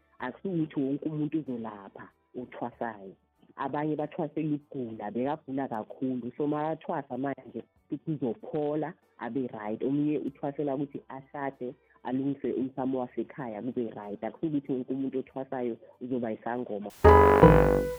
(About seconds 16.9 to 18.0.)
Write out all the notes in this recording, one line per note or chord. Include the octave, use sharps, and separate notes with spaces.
G1 E2 G#4 D#5 A#5 B5
A#1 D#3 B4 B5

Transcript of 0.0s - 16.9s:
akusukuthi wonke umuntu uzolapha uthwasayo. Abanye bathwasela ukugula bekagula kakhulu. So makathwasa manje futhi uzophola abe right. Omunye uthwasela ukuthi ashade alungise umsamo wasekhaya kube right. Akusukuthi wonke umuntu othwasayo uzoba isangoma